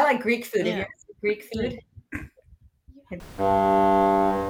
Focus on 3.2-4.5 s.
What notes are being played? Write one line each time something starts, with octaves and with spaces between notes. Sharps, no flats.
G2